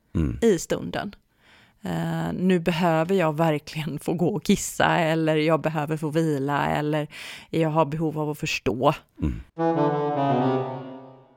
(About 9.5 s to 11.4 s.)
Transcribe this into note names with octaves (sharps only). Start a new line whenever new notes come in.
E3
D3
D3
C#3
B2
C3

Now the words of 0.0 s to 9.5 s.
mm. i stunden. Uh, nu behöver jag verkligen få gå och kissa eller jag behöver få vila eller jag har behov av att förstå. Mm.